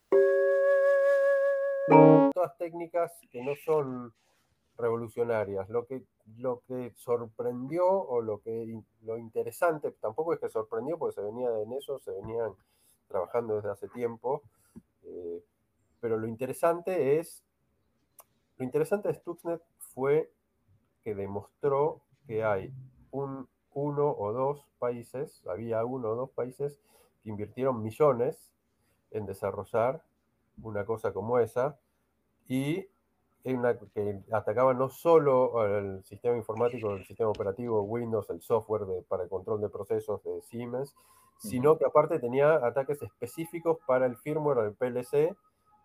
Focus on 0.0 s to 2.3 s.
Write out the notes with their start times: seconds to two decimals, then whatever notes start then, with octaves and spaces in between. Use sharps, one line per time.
0.12 G4 C#5
1.90 D#3 C#4 A4 G#5 A#5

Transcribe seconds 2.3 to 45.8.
todas técnicas que no son revolucionarias. Lo que lo que sorprendió o lo que lo interesante, tampoco es que sorprendió porque se venía en eso, se venían trabajando desde hace tiempo, eh, pero lo interesante es, lo interesante de Stuxnet fue que demostró que hay un, uno o dos países, había uno o dos países que invirtieron millones en desarrollar una cosa como esa y que atacaba no solo el sistema informático, el sistema operativo Windows, el software para el control de procesos de Siemens, sino que aparte tenía ataques específicos para el firmware del PLC,